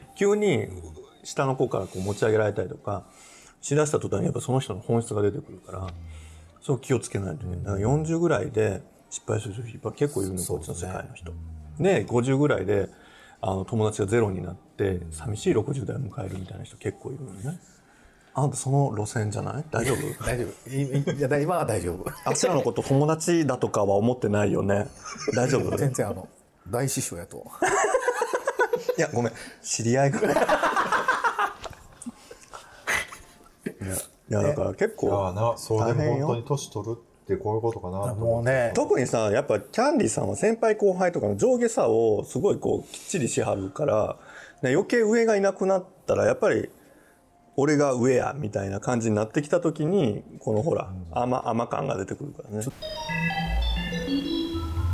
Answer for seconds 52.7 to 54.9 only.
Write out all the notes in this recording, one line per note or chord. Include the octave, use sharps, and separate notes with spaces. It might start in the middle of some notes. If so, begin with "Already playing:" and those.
D#5
A#5
E3
G5
A1
A5
F3
B4
C#4
E4
E2
F2